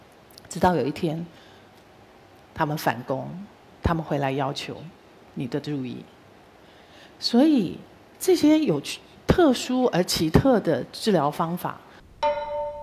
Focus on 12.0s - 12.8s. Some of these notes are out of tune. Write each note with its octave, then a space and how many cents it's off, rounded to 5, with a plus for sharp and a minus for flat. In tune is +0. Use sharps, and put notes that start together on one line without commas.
D5 +0 A5 +45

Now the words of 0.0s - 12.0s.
直到有一天，他们反攻，他们回来要求你的注意。所以这些有特殊而奇特的治疗方法，